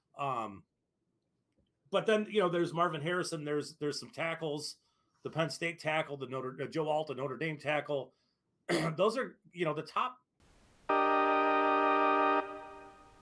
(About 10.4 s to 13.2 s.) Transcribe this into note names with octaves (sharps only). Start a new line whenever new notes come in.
D4 G4 A#4 D#5